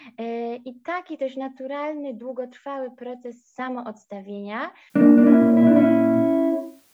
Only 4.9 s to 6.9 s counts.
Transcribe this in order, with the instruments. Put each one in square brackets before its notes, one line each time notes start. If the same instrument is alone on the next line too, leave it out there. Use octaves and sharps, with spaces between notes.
[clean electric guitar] A#3 D4
A#3 D4
C#4 E4
A#2
E4
A#2 D4
C#4 E4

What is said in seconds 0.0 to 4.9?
E, I taki też naturalny, długotrwały proces samoodstawienia